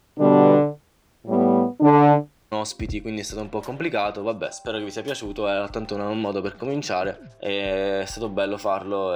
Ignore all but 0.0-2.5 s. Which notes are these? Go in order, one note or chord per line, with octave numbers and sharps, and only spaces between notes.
B2 D3 G3 B3 D4
A2 G3 B3
D3 D4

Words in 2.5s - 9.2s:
ospiti, quindi è stato un po' complicato. Vabbè, spero che vi sia piaciuto, era tanto un modo per cominciare. È stato bello farlo